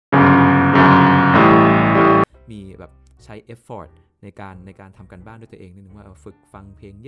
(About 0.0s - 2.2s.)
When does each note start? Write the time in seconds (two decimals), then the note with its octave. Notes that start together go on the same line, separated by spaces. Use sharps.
0.12 G1 F#2 C#3
0.73 G1 F#2 C#3
1.33 A1 A2 G3
1.95 A2 G3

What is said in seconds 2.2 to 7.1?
มีแบบ ใช้ effort ในการในการทำกันบ้านด้วยตัวเองนิดนึงว่าเออฝึกฟังเพลง